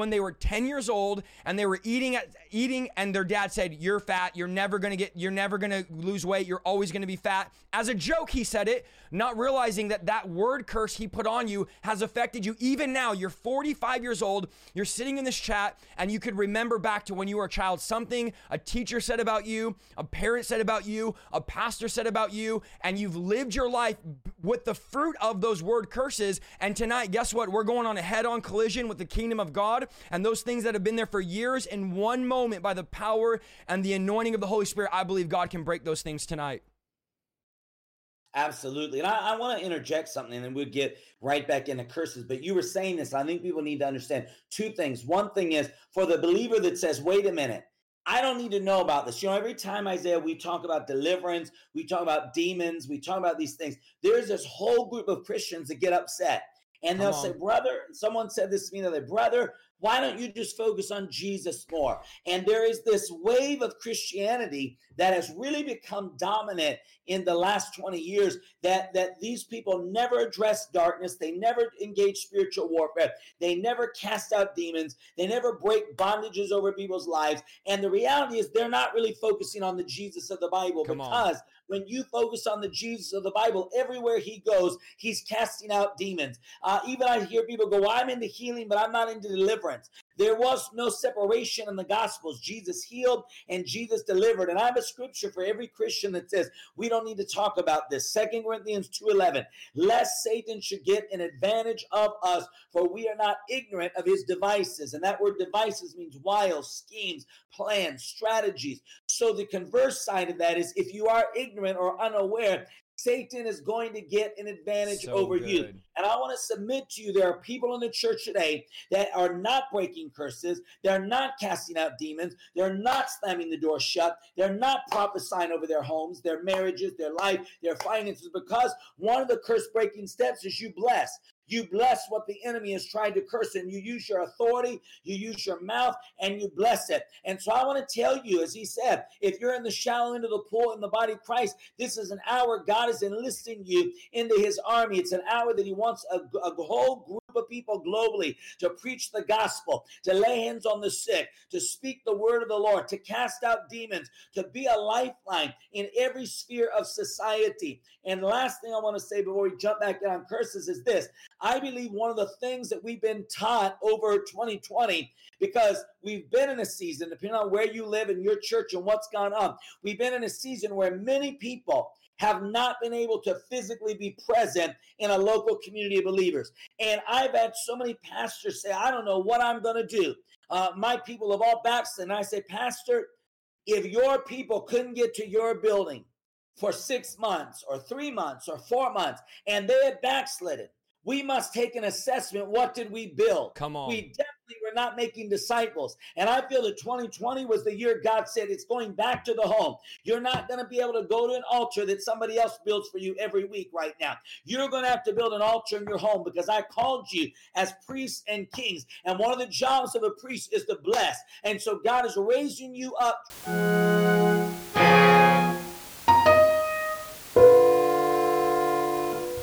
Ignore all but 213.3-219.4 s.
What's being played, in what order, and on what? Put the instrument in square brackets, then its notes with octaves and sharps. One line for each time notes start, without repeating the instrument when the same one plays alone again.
[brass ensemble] F3 G#3 G#4 F#5
[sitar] F2 C#3 [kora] F3 B3 [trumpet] G#4 [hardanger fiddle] G#5
[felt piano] A#5
D#5
[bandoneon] D3 F4 [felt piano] B4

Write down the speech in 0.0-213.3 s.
when they were 10 years old and they were eating at eating and their dad said, "You're fat. You're never to get you're never to lose weight. You're always to be fat." As a joke, he said it, not realizing that that word curse he put on you has affected you even now. You're 45 years old. You're sitting in this chat and you could remember back to when you were a child something a teacher said about you, a parent said about you, a pastor said about you, and you've lived your life with the fruit of those word curses. And tonight, guess what? We're going on a head on collision with the kingdom of God and those things that have been there for years in one moment by the power and the anointing of the Holy Spirit. I believe God can break those things tonight. Absolutely. And I, I want to interject something and then we'll get right back into curses. But you were saying this. I think people need to understand two things. One thing is for the believer that says, wait a minute, I don't need to know about this. You know, every time Isaiah, we talk about deliverance, we talk about demons, we talk about these things. There's this whole group of Christians that get upset and they'll say, Brother, someone said this to me the other day, Brother, why don't you just focus on Jesus more? And there is this wave of Christianity that has really become dominant in the last 20 years that, that these people never address darkness. They never engage spiritual warfare. They never cast out demons. They never break bondages over people's lives. And the reality is they're not really focusing on the Jesus of the Bible Come because on. when you focus on the Jesus of the Bible, everywhere he goes, he's casting out demons. Uh, even I hear people go, well, I'm into healing, but I'm not into deliverance difference. There was no separation in the Gospels. Jesus healed and Jesus delivered. And I have a scripture for every Christian that says we don't need to talk about this. Second Corinthians 2.11, lest Satan should get an advantage of us, for we are not ignorant of his devices. And that word devices means wiles, schemes, plans, strategies. So the converse side of that is if you are ignorant or unaware, Satan is going to get an advantage so over good. you. And I want to submit to you there are people in the church today that are not breaking curses, they're not casting out demons, they're not slamming the door shut, they're not prophesying over their homes, their marriages, their life, their finances, because one of the curse breaking steps is you bless. You bless what the enemy has tried to curse, and you use your authority, you use your mouth, and you bless it. And so I want to tell you, as he said, if you're in the shallow end of the pool in the body of Christ, this is an hour God is enlisting you into his army. It's an hour that he wants a, a whole group of people globally to preach the gospel, to lay hands on the sick, to speak the word of the Lord, to cast out demons, to be a lifeline in every sphere of society. And last thing I want to say before we jump back in on curses is this I believe one of the things that we've been taught over 2020, because we've been in a season, depending on where you live in your church and what's gone on, we've been in a season where many people have not been able to physically be present in a local community of believers. And I've had so many pastors say, I don't know what I'm going to do. Uh, my people have all backslidden. And I say, Pastor, if your people couldn't get to your building for six months or three months or four months and they had backslidden, we must take an assessment. What did we build? Come on. We definitely were not making disciples. And I feel that 2020 was the year God said it's going back to the home. You're not going to be able to go to an altar that somebody else builds for you every week right now. You're going to have to build an altar in your home because I called you as priests and kings. And one of the jobs of a priest is to bless. And so God is raising you up,